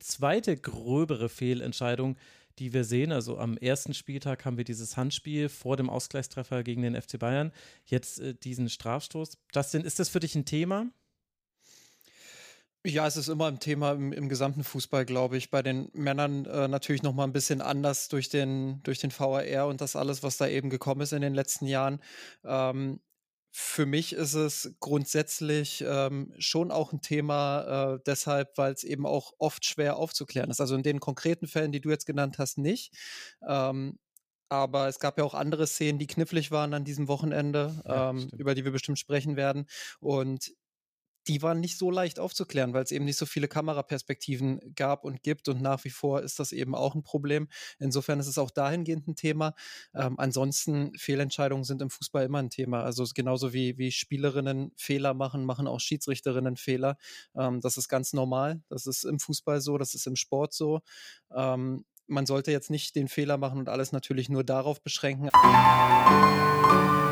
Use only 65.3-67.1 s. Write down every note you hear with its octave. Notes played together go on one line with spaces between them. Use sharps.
B5
C2 B2 C6
A5
A5
A5
G2 D3 C6
C6
C6
F#2 D3 D6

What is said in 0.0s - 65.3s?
zweite gröbere Fehlentscheidung, die wir sehen. Also am ersten Spieltag haben wir dieses Handspiel vor dem Ausgleichstreffer gegen den FC Bayern. Jetzt äh, diesen Strafstoß. Justin, ist das für dich ein Thema? Ja, es ist immer ein Thema im, im gesamten Fußball, glaube ich. Bei den Männern äh, natürlich noch mal ein bisschen anders durch den durch den VAR und das alles, was da eben gekommen ist in den letzten Jahren. Ähm, für mich ist es grundsätzlich ähm, schon auch ein Thema, äh, deshalb, weil es eben auch oft schwer aufzuklären ist. Also in den konkreten Fällen, die du jetzt genannt hast, nicht. Ähm, aber es gab ja auch andere Szenen, die knifflig waren an diesem Wochenende, ja, ähm, über die wir bestimmt sprechen werden. Und die waren nicht so leicht aufzuklären, weil es eben nicht so viele Kameraperspektiven gab und gibt und nach wie vor ist das eben auch ein Problem. Insofern ist es auch dahingehend ein Thema. Ähm, ansonsten Fehlentscheidungen sind im Fußball immer ein Thema. Also genauso wie, wie Spielerinnen Fehler machen, machen auch Schiedsrichterinnen Fehler. Ähm, das ist ganz normal. Das ist im Fußball so, das ist im Sport so. Ähm, man sollte jetzt nicht den Fehler machen und alles natürlich nur darauf beschränken,